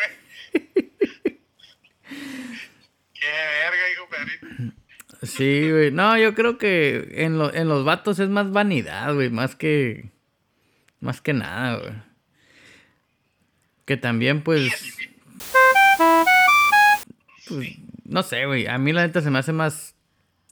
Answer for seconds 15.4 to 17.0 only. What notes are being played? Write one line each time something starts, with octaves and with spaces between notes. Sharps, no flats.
C5
G5
E4
F#5
D6
G#5